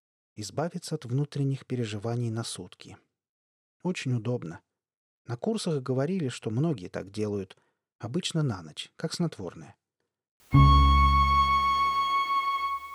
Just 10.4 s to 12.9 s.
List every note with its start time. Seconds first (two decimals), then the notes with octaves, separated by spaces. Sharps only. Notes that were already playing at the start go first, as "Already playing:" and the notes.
10.54 C#2 C#3 C#6